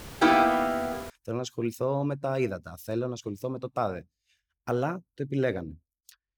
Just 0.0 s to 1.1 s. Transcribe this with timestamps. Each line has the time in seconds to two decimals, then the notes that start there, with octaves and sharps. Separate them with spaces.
0.21 A#3 B3 D#4 E4 G4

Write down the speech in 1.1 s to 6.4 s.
Θέλω να ασχοληθώ με τα ύδατα. Θέλω να ασχοληθώ με το τάδε. Αλλά το επιλέγανε.